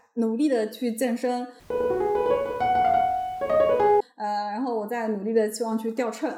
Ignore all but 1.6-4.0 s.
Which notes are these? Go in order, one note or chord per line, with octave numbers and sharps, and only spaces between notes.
B4
B4
F#4
G#4
B4
B4
C#5
B4
F#5
F#5
F5
F#5
C#5
D#5
C#5
B4
G#4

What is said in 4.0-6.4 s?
呃，然后我在努力的希望去掉秤。